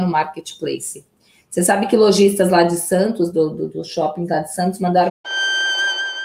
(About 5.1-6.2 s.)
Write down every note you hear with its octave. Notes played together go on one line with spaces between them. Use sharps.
G6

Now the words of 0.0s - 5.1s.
no Marketplace. Você sabe que lojistas lá de Santos, do, do, do, shopping lá de Santos, mandaram